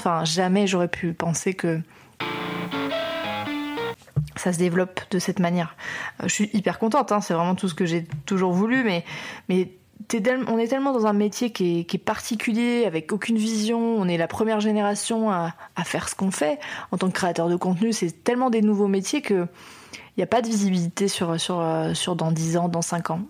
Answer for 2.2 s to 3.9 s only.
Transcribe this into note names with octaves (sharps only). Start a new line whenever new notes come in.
D3 F3
C#4 A4
D#4 E5
G#2 G#4
D4
B1 A#4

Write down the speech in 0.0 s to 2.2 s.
Enfin, jamais j'aurais pu penser que